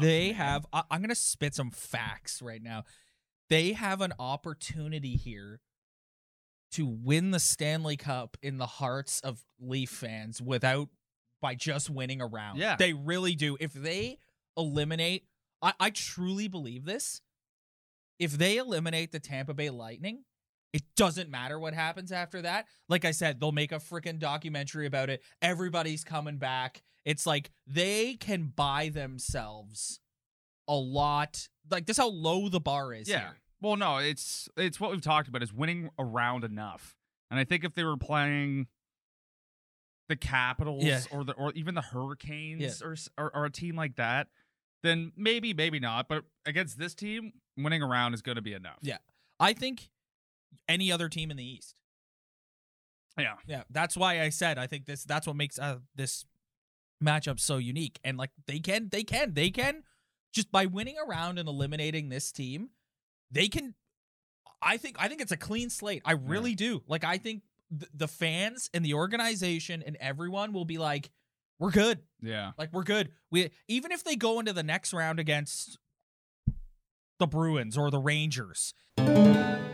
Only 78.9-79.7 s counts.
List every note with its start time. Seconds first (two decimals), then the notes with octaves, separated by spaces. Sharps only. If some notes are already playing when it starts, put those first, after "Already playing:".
78.98 C3
79.07 D4
79.15 G#3
79.24 D3
79.33 B3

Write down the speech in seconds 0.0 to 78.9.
they man. have I, i'm gonna spit some facts right now they have an opportunity here to win the stanley cup in the hearts of leaf fans without by just winning a round Yeah. they really do if they eliminate I, I truly believe this if they eliminate the tampa bay lightning it doesn't matter what happens after that. Like I said, they'll make a freaking documentary about it. Everybody's coming back. It's like they can buy themselves a lot. Like this, how low the bar is. Yeah. here. Well, no, it's it's what we've talked about is winning around enough. And I think if they were playing the Capitals Yeah. or the or even the Hurricanes Yeah. or, or or a team like that, then maybe maybe not. But against this team, winning around is going to be enough. Yeah. I think any other team in the East. yeah. Yeah, that's why I said I think this. That's what makes uh, this matchup so unique. And like they can, they can, they can just by winning around and eliminating this team, they can. I think I think it's a clean slate. I really do. Like I think th- the fans and the organization and everyone will be like, we're good. Yeah. Like we're good. We even if they go into the next round against the Bruins or the Rangers